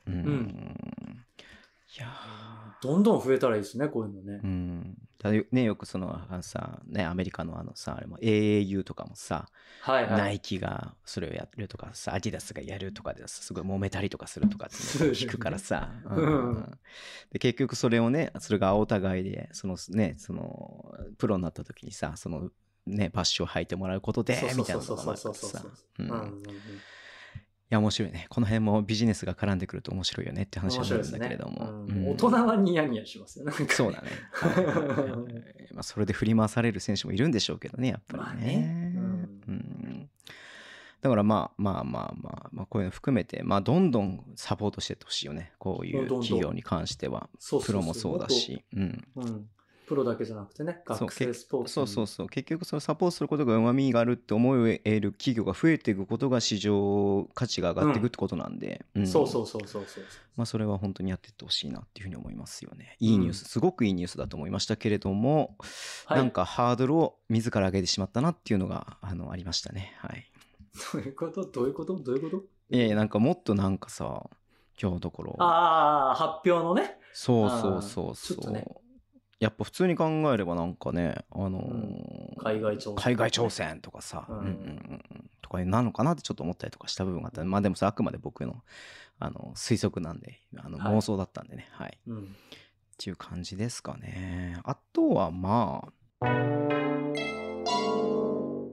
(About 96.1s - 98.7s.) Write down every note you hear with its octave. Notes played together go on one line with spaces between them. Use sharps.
B2 D3 B3 F#4
C4 G#4
F2 A3 E5 C7
G1 G#3 A3 F5 B5 C#6